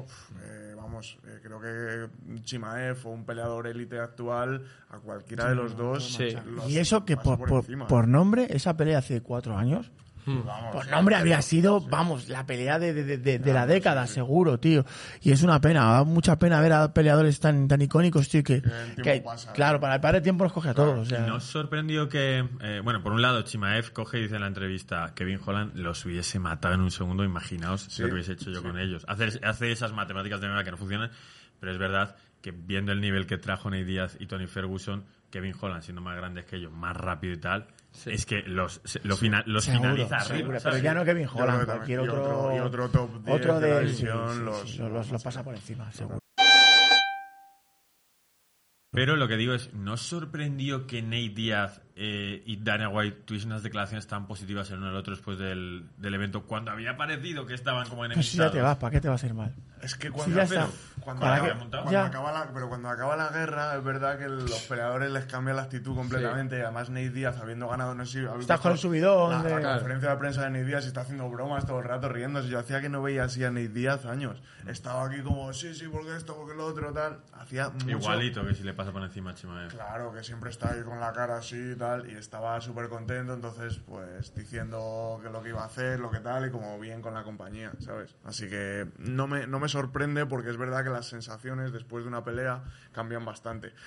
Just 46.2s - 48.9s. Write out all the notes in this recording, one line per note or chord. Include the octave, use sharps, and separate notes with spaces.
G5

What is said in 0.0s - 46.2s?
Uf, eh, vamos, eh, creo que Chimaev o un peleador élite actual, a cualquiera de los dos. Sí. los Y eso que por, por, encima. por nombre, esa pelea hace cuatro años, Vamos, por sí, nombre sí, habría sí, sido, sí. vamos, la pelea de, de, de, de- de la década, seguro, tío. Y es una pena, da mucha pena ver a peleadores tan, tan icónicos, tío, que, que- pasa, claro, para el par de tiempo nos coge a todos. O sea, ¿No os sorprendió que, eh, bueno, por un lado, Chimaev coge y dice en la entrevista Kevin Holland los hubiese matado en un segundo? Imaginaos lo que hubiese hecho yo con ellos. Hace, hace esas matemáticas de MMA que no funcionan, pero es verdad que viendo el nivel que trajo Ney Díaz y Tony Ferguson, Kevin Holland siendo más grandes que ellos, más rápido y tal, es que los, lo fina- los Seguro, finaliza seguro, arriba. pero ya no Kevin Holland, cualquier otro, otro- y otro top 10 otro de la de sí, división sí, sí, los- sí, los, los pasa por encima, seguro.